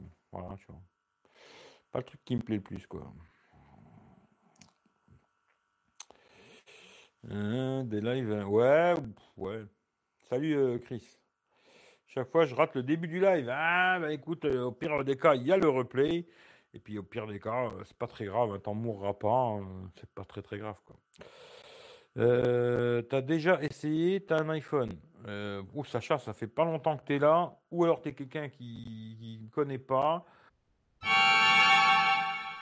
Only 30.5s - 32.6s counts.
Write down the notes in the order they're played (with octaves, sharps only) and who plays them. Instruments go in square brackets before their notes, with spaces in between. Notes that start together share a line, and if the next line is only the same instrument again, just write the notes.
[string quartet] G5 A5 C#6 E6 F6